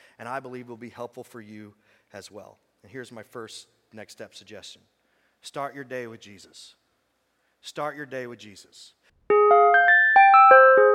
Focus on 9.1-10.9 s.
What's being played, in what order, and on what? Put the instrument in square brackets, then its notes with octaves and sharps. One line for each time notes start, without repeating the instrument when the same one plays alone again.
[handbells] G#4
F5
G6
A6
G5
E6
C5
G#4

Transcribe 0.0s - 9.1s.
and I believe will be helpful for you as well. And here's my first next step suggestion start your day with Jesus. Start your day with Jesus.